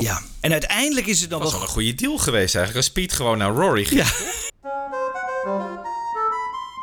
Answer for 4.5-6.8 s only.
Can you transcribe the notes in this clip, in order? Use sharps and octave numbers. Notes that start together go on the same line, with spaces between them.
C#4
C5
F#5
C5
G3
F4
A#5
A4
B5
C6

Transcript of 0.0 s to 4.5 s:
Ja. En uiteindelijk is het dan Dat was wel wel een goede deal geweest eigenlijk. Als Piet gewoon naar Rory ging.